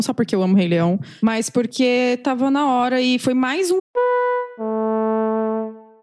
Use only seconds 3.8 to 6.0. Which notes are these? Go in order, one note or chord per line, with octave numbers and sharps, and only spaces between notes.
B4
A3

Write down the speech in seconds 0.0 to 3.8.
só porque eu amo Rei Leão, mas porque tava na hora e foi mais um